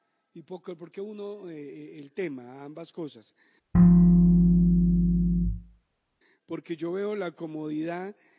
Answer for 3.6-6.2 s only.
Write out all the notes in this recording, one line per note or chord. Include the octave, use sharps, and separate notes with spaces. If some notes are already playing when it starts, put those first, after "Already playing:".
G#1 F3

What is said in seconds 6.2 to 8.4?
Porque yo veo la comodidad